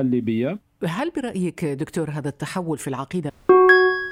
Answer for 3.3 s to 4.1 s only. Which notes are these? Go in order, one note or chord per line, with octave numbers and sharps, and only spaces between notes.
F#4
G#6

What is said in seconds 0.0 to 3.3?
الليبية. هل برأيك دكتور هذا التحول في العقيدة